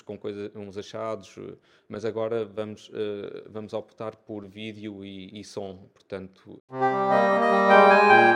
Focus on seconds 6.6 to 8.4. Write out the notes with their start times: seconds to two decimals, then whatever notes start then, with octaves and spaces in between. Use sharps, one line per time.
6.71 C3
6.81 G4
6.91 G3
7.10 A#3 D#5
7.30 A#3
7.41 D#5
7.50 G3
7.69 G#3 G5
7.90 G#3 G#5
8.09 A#2 G5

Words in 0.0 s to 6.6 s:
com coisa, uns achados, mas agora vamos, uh, vamos optar por vídeo e, e som. Portanto,